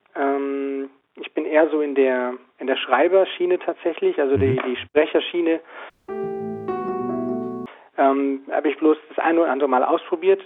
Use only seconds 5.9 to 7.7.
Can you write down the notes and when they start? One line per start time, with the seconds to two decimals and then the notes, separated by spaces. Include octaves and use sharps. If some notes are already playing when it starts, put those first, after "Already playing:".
6.08 A3 G4
6.23 E3
6.39 A2
6.54 A2
6.68 B3 F#4
6.83 G3 F#4
6.99 B2
7.09 E4
7.14 B2
7.29 A3 F#4
7.44 F#3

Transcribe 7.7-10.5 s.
ähm, habe ich bloß das eine oder andere Mal ausprobiert.